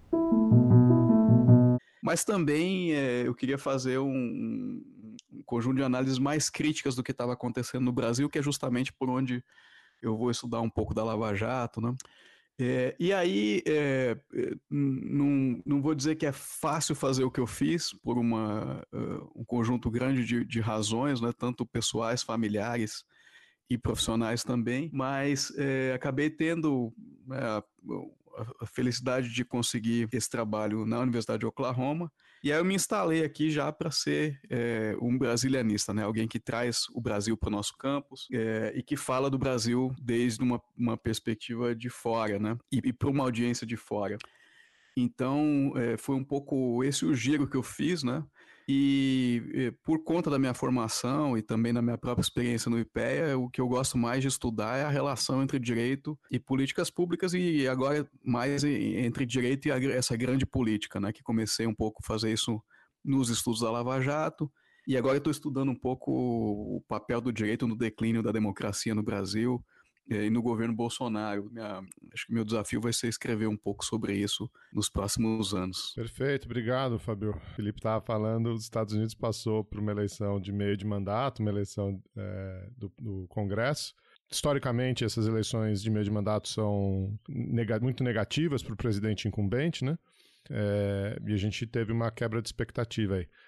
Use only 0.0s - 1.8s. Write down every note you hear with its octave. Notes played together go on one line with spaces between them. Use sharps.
E4
A3
B2
B2
E4
A3
B2
B2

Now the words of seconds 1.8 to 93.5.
mas também é, eu queria fazer um, um, conjunto de análises mais críticas do que estava acontecendo no Brasil, que é justamente por onde eu vou estudar um pouco da Lava Jato, né? É, e aí, é, é não, não vou dizer que é fácil fazer o que eu fiz, por uma, uh, um conjunto grande de, de razões, né, tanto pessoais, familiares e profissionais também, mas é, acabei tendo né, a felicidade de conseguir esse trabalho na Universidade de Oklahoma. E aí eu me instalei aqui já para ser é, um brasilianista, né? Alguém que traz o Brasil para o nosso campus é, e que fala do Brasil desde uma, uma perspectiva de fora, né? E, e para uma audiência de fora. Então, é, foi um pouco esse o giro que eu fiz, né? E, por conta da minha formação e também da minha própria experiência no IPEA, o que eu gosto mais de estudar é a relação entre direito e políticas públicas e agora mais entre direito e essa grande política, né? Que comecei um pouco a fazer isso nos estudos da Lava Jato. E agora estou estudando um pouco o papel do direito no declínio da democracia no Brasil, e no governo Bolsonaro. Minha, acho que meu desafio vai ser escrever um pouco sobre isso nos próximos anos. Perfeito, obrigado, Fábio. O Felipe estava falando, os Estados Unidos passou por uma eleição de meio de mandato, uma eleição é, do, do Congresso. Historicamente, essas eleições de meio de mandato são neg muito negativas para o presidente incumbente, né? É, e a gente teve uma quebra de expectativa aí.